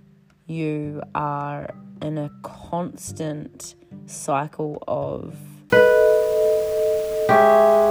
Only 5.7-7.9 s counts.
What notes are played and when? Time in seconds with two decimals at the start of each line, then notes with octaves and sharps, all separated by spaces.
5.72 A4 B4 D#5
7.29 G#3 G4 C#5 E5